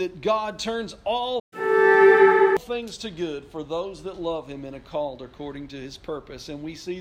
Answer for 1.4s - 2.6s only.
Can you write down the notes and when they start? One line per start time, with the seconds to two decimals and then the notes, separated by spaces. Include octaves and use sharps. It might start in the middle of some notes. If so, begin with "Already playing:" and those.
1.58 G4 A4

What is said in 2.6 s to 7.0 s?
things to good for those that love him and are called according to his purpose. And we see